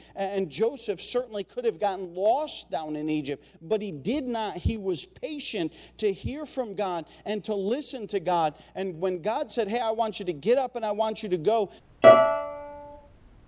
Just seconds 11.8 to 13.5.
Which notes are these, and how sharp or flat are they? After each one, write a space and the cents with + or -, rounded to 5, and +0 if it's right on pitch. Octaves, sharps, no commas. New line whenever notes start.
D4 -20 E5 -10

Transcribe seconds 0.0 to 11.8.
And Joseph certainly could have gotten lost down in Egypt, but he did not. He was patient to hear from God and to listen to God. And when God said, Hey, I want you to get up and I want you to go,